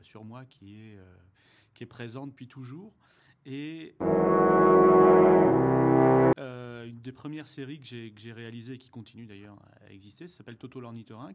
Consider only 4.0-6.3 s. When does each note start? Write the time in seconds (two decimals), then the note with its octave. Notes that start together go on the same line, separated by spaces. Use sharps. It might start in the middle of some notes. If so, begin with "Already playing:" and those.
Already playing: G#1 F#2 E3
4.18 F#4
5.43 C2 C3 E3